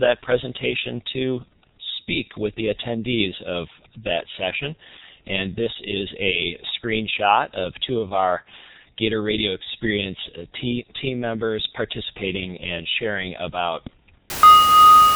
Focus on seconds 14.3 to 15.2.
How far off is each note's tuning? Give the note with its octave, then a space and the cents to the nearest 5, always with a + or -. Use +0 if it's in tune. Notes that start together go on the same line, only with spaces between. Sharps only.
D#6 +0